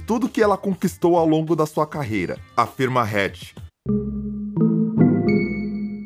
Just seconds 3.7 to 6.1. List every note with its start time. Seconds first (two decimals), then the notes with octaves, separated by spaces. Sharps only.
3.86 C2 G#3
4.57 E3 A3
4.97 A2 D#3 E3 G3 B3 F4
5.25 B1 G#3 C#7